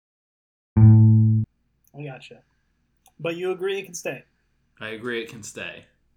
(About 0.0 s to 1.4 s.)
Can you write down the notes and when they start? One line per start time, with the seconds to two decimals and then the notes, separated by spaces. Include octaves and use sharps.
0.77 A2